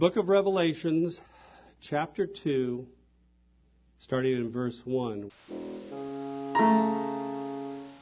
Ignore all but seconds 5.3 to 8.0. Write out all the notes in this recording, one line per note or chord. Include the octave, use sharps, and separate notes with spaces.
E1
C#3
A3 A#5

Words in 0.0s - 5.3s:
book of Revelations, chapter 2, starting in verse 1,